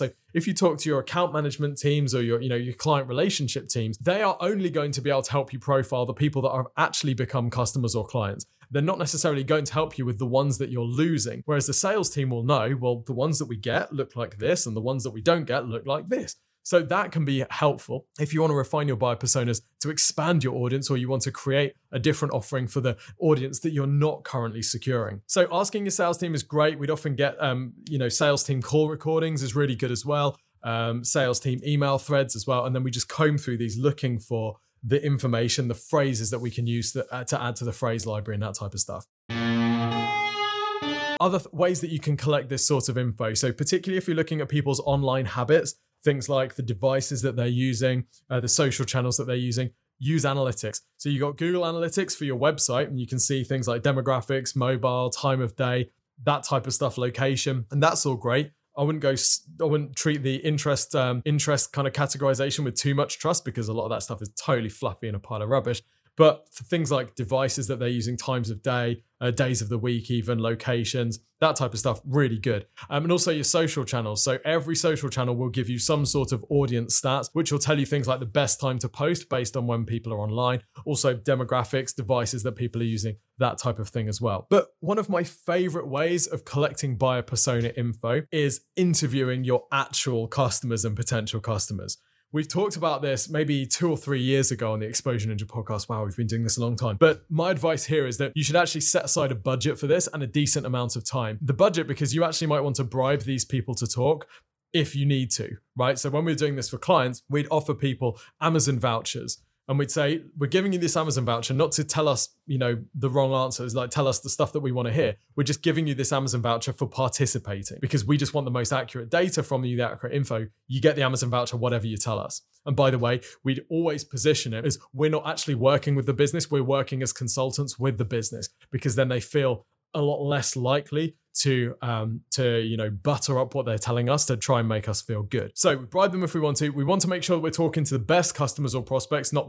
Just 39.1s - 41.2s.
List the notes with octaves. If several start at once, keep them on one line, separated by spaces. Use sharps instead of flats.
A#2
G#4
D4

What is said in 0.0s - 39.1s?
So if you talk to your account management teams or your, you know, your client relationship teams, they are only going to be able to help you profile the people that have actually become customers or clients. They're not necessarily going to help you with the ones that you're losing. Whereas the sales team will know, well, the ones that we get look like this, and the ones that we don't get look like this. So that can be helpful if you want to refine your buyer personas to expand your audience or you want to create a different offering for the audience that you're not currently securing. So asking your sales team is great. We'd often get, um, you know, sales team call recordings is really good as well. Um, sales team email threads as well. And then we just comb through these looking for the information, the phrases that we can use to, uh, to add to the phrase library and that type of stuff.